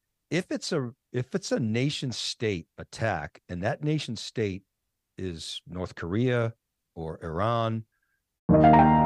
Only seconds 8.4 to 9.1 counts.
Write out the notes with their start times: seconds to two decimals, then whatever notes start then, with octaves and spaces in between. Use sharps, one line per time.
8.49 D#2 D#3 A#3 D#5
8.64 F5
8.73 A#5
8.79 G5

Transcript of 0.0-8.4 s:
if it's a if it's a nation state attack and that nation state is North Korea or Iran,